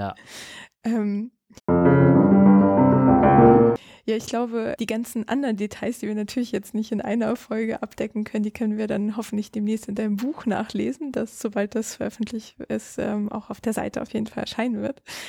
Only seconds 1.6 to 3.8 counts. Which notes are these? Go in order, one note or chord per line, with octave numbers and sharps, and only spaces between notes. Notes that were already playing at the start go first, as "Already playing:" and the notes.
F2
C#3
F2
G2
G3
G2
G2
C3
C3
C#2
C#2
A#2
A#2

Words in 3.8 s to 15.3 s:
ja, ich glaube, die ganzen anderen Details, die wir natürlich jetzt nicht in einer Folge abdecken können, die können wir dann hoffentlich demnächst in deinem Buch nachlesen, das, sobald das veröffentlicht ist, ähm, auch auf der Seite auf jeden Fall erscheinen wird.